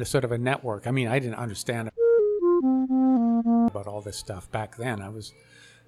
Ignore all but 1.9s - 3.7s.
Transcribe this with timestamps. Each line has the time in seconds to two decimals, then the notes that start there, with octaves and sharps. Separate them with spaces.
1.98 A#4
2.19 G#4
2.40 F4
2.61 C4
2.88 C4
3.16 A#3
3.44 A#3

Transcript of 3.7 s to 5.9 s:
about all this stuff back then. I was